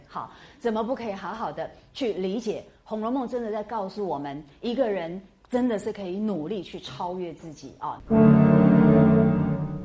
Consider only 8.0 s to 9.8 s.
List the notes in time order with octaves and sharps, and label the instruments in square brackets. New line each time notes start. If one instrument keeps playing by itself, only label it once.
[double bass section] F#2 D3 D#3 [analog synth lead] A3